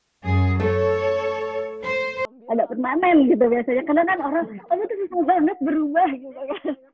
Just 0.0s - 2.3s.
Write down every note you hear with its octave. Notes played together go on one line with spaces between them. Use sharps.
F#2 G#4
A3 A4 C#5
C5